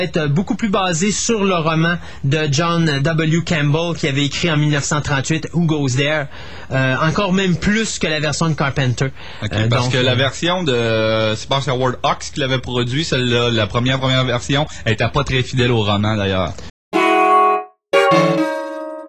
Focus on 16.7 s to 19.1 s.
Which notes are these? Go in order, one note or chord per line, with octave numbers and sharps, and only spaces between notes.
G#3 E4 F#4
G4 A#4 C#5
D3 D#3
D#4